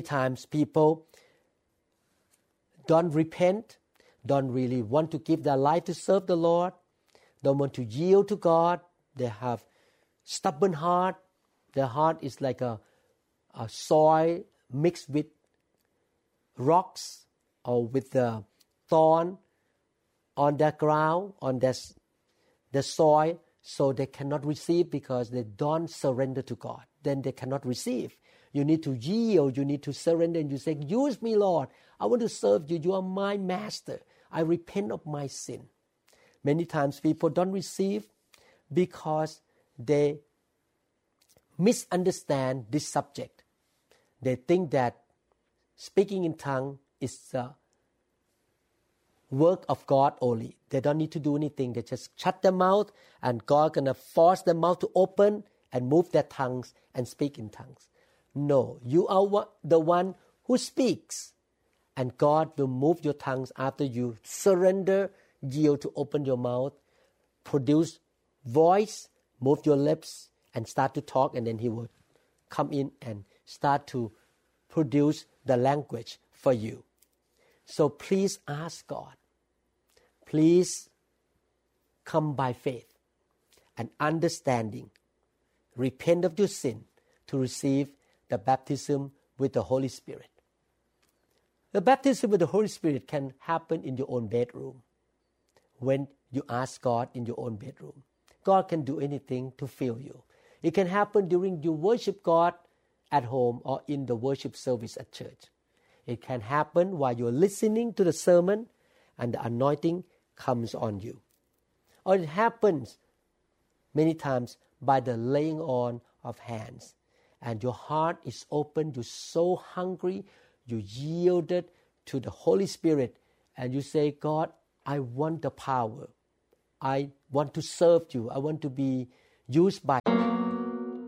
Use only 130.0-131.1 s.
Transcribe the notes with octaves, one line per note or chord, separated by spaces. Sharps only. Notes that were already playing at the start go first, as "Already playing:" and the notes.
F#3 A#3 B3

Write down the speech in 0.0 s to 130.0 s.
times people don't repent, don't really want to give their life to serve the Lord, don't want to yield to God. They have stubborn heart. Their heart is like a, a soil mixed with rocks or with the thorn on the ground, on the, the soil, so they cannot receive because they don't surrender to God. Then they cannot receive. You need to yield, you need to surrender, and you say, Use me, Lord. I want to serve you. You are my master. I repent of my sin. Many times people don't receive because they misunderstand this subject. They think that speaking in tongue is the work of God only. They don't need to do anything. They just shut their mouth and God gonna force their mouth to open and move their tongues and speak in tongues. No, you are the one who speaks and God will move your tongues after you surrender, yield to open your mouth, produce voice move your lips and start to talk, and then He will come in and start to produce the language for you. So please ask God. Please come by faith and understanding. repent of your sin to receive the baptism with the Holy Spirit. The baptism with the Holy Spirit can happen in your own bedroom when you ask God in your own bedroom. God can do anything to fill you. It can happen during you worship God at home or in the worship service at church. It can happen while you're listening to the sermon and the anointing comes on you. Or it happens many times by the laying on of hands. And your heart is open, you're so hungry, you yielded to the Holy Spirit, and you say, God, I want the power. I want to serve you. I want to be used by